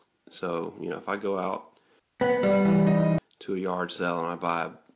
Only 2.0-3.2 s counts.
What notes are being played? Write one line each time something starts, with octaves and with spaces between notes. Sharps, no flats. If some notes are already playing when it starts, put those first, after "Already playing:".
B3
G3
E3
D#4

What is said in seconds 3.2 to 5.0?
to a yard sale and I buy a